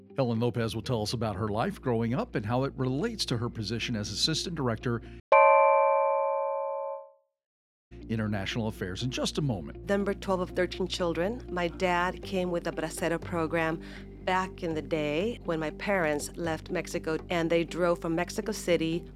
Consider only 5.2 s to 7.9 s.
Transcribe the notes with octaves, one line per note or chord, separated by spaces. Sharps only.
C#5 D#5 A5 C6 D7